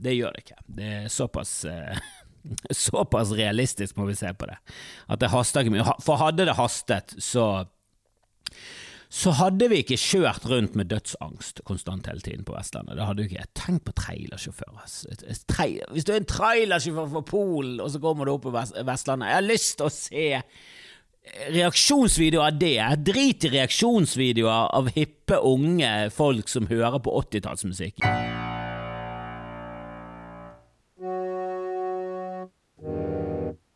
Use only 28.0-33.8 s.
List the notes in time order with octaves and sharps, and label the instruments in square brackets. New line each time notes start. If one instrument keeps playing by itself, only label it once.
[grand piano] A#1 F#5 B6 C#7
[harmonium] F#3 F#4
E2 G2 B2 D#3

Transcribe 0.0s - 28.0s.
Det gjør det ikke. Det er såpass eh, såpass realistisk må vi se på det. At det haster ikke mye. For hadde det hastet, så så hadde vi ikke kjørt rundt med dødsangst konstant hele tiden på Vestlandet. Det hadde vi ikke. Tenk på trailersjåfør. Hvis du er en trailersjåfør fra Polen, og så kommer du opp på Vestlandet Jeg har lyst til å se reaksjonsvideoer av det. Drit i reaksjonsvideoer av hippe, unge folk som hører på 80-tallsmusikk.